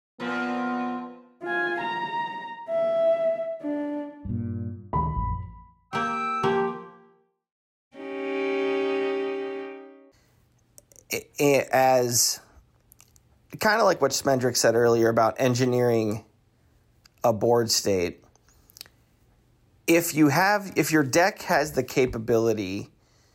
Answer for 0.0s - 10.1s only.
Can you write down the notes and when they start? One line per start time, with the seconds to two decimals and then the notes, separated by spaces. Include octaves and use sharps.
0.20 A#2 F3 B3 C4
1.43 F4 G#5
1.80 A#5
2.69 E5
3.62 D4
4.25 G2 A#2
4.93 D1 D#3 G#3 B5
5.15 A1 F2
5.93 A#3 G4 G5 E6
6.43 F3 A#3 G4
7.97 C#4 D#4 G4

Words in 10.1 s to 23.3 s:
as kind of like what Smendrick said earlier about engineering a board state. If you have, if your deck has the capability